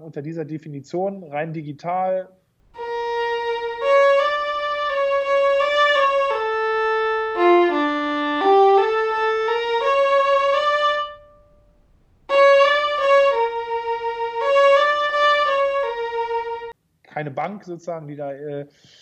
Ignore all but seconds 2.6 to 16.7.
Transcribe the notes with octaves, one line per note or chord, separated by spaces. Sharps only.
A#4
C#5
D5
C#5
C#5
D5
C#5
A4
F4
D4
G4
A4
A4
A#4
C#5
D5
C#5
D5
C#5
A#4
C#5
D5
D5
C#5
A#4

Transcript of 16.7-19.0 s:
keine Bank sozusagen, die da äh,